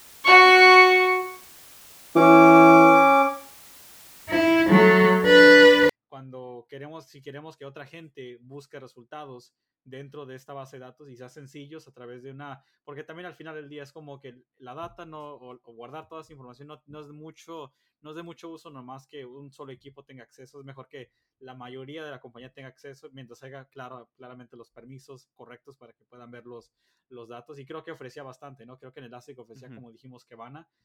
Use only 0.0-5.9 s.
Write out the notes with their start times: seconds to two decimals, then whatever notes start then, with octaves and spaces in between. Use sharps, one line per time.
0.24 F#4 C#6
2.16 E3 C#4 D6
4.29 E4
4.68 F#3 A3
5.24 D4 B4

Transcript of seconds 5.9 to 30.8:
cuando queremos, si queremos que otra gente busque resultados dentro de esta base de datos y sea sencillos a través de una, porque también al final del día es como que la data no, o, guardar toda esa información no, no, es de mucho, no es de mucho uso nomás que un solo equipo tenga acceso, es mejor que la mayoría de la compañía tenga acceso mientras haya claro, claramente los permisos correctos para que puedan ver los, los datos y creo que ofrecía bastante, ¿no? Creo que en Elastic ofrecía, como dijimos, que Kibana,